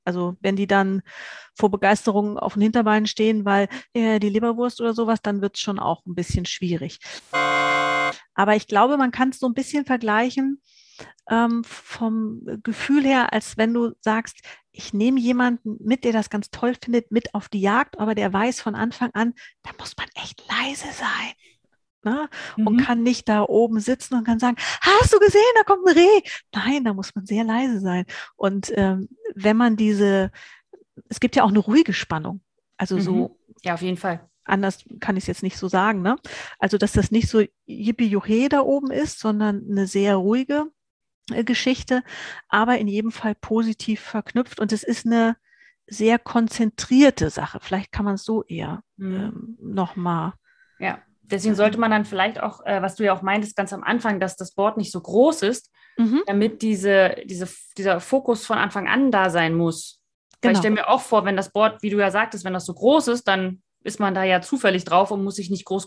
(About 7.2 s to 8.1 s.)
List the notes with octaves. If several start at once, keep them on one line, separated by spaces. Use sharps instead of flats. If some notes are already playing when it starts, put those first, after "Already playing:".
D3 C5 F5 C#6 D#6 F#6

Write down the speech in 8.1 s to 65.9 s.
Aber ich glaube, man kann es so ein bisschen vergleichen ähm, vom Gefühl her, als wenn du sagst, ich nehme jemanden mit, der das ganz toll findet, mit auf die Jagd, aber der weiß von Anfang an, da muss man echt leise sein ne? Mhm. und kann nicht da oben sitzen und kann sagen, hast du gesehen, da kommt ein Reh. Nein, da muss man sehr leise sein. Und ähm, wenn man diese, es gibt ja auch eine ruhige Spannung. Also mhm. so. Ja, auf jeden Fall. Anders kann ich es jetzt nicht so sagen, ne? Also, dass das nicht so yippie da oben ist, sondern eine sehr ruhige äh, Geschichte, aber in jedem Fall positiv verknüpft. Und es ist eine sehr konzentrierte Sache. Vielleicht kann man es so eher mhm. ähm, nochmal ja deswegen sollte man dann vielleicht auch, äh, was du ja auch meintest ganz am Anfang, dass das Board nicht so groß ist, mhm. damit diese, diese, dieser Fokus von Anfang an da sein muss. Genau. Weil ich stelle mir auch vor, wenn das Board, wie du ja sagtest, wenn das so groß ist, dann ist man da ja zufällig drauf und muss sich nicht groß